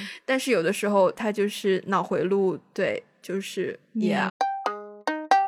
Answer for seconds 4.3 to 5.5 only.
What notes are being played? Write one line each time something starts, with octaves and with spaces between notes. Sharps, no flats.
G5
G#3
D#4
G4